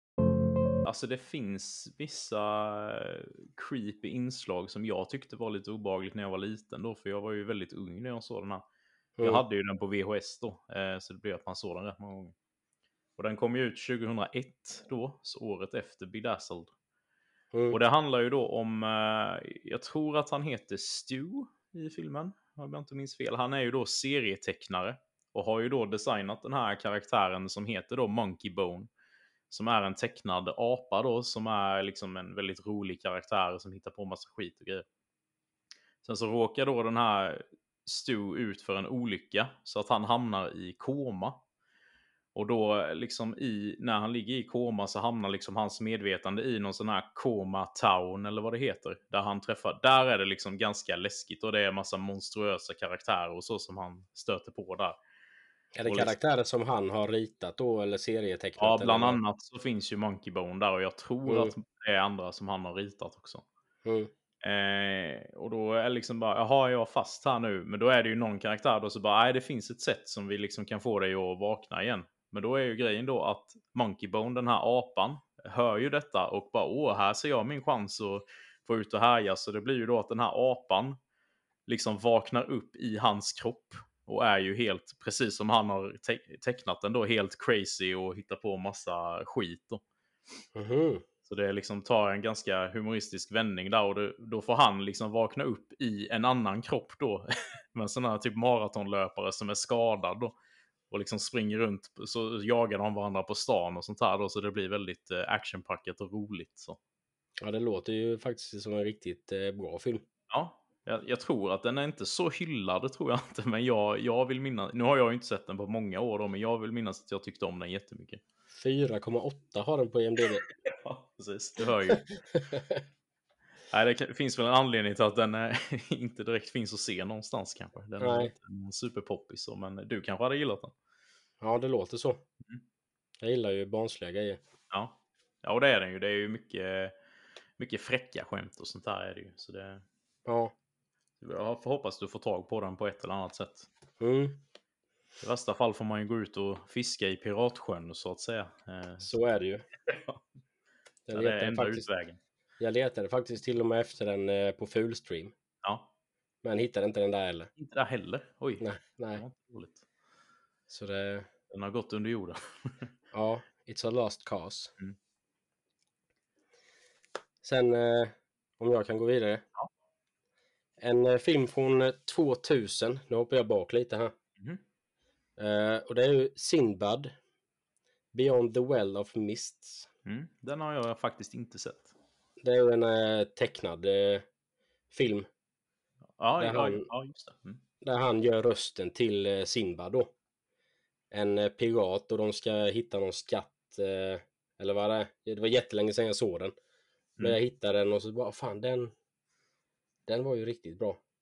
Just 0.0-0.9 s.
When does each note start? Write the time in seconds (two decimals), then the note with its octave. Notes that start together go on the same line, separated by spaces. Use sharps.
0.18 F#2 C#3 F3 A3 C5
0.56 C5
0.66 C#5